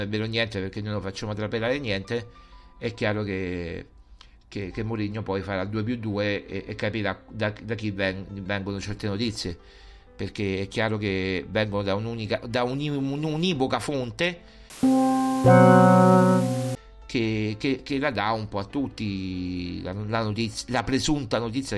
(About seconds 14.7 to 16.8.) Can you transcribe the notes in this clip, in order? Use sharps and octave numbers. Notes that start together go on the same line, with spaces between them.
C4
B2 F#3 C5 F#5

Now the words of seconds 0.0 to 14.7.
è vero niente perché noi non facciamo trapelare niente, è chiaro che, che, che Mourinho poi farà 2 più 2 e, e capirà da, da chi ven, vengono certe notizie. Perché è chiaro che vengono da, da un'univoca fonte